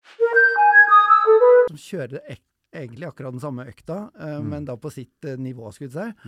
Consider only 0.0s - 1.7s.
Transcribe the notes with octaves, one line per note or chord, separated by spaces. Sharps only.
A#4
G6
G#5
G#6
D#6
E6
A4
B4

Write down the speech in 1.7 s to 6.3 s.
Som kjører ek egentlig akkurat den samme økta, uh, mm. men da på sitt uh, nivå, skulle jeg si.